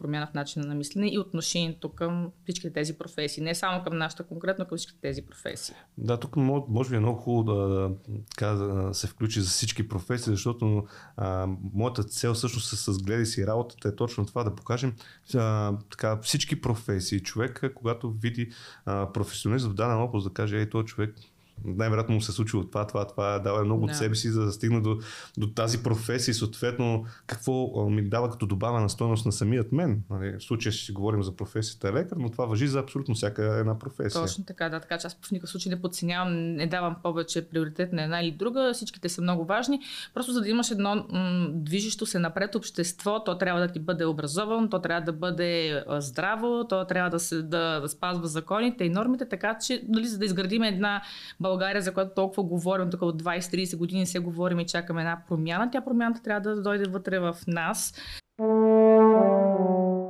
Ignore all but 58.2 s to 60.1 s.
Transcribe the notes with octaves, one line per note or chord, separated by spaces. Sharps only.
A3
G3
F#3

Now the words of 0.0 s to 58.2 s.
промяна в начина на мислене и отношението към всички тези професии. Не само към нашата, конкретно към всички тези професии. Да, тук може би е много хубаво да, да, да се включи за всички професии, защото а, моята цел всъщност с гледай си работата е точно това да покажем а, така, всички професии. Човек, когато види а, професионалист в даден област, да каже, ей, този човек най-вероятно му се случило това, това, това, дава много да. от себе си, за да стигне до, до тази професия и съответно какво ми дава като добавена стойност на самият мен. Нали, в случая ще си говорим за професията лекар, но това въжи за абсолютно всяка една професия. Точно така, да, така че аз в никакъв случай не подценявам, не давам повече приоритет на една или друга, всичките са много важни. Просто за да имаш едно м- движещо се напред общество, то трябва да ти бъде образован, то трябва да бъде здраво, то трябва да, се, да, да спазва законите и нормите, така че нали, за да изградим една България, за която толкова говорим, тук от 20-30 години се говорим и чакаме една промяна, тя промяната трябва да дойде вътре в нас,